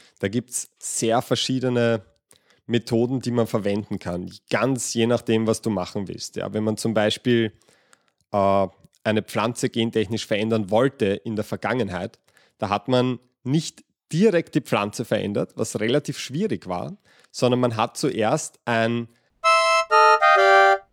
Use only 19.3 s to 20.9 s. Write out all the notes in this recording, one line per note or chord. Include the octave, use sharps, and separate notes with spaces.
E5 C6 E6
A4 D#5 F6
D#5 F5 G5
G4 D5 F5 G5